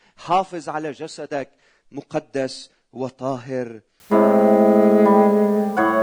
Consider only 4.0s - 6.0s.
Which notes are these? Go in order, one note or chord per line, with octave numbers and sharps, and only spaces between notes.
A2 C3 G#3
G3
A2 C#5 F#5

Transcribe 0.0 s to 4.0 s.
حافظ على جسدك. مقدس وطاهر